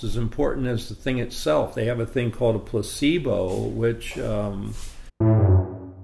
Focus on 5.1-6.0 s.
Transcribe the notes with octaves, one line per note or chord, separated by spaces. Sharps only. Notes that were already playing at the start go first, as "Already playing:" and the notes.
A2
G2
F#2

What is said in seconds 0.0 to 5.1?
as important as the thing itself. They have a thing called a placebo, which, um,